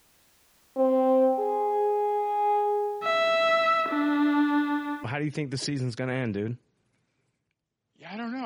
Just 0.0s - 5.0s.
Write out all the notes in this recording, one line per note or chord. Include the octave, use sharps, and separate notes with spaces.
C4
G#4
E5
D4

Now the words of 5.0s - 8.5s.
How do you think the season's gonna end, dude? Yeah, I don't know.